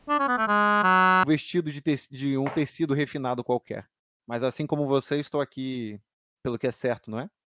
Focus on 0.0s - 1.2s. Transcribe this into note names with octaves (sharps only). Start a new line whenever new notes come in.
D4
C#4
B3
A3
G#3
F#3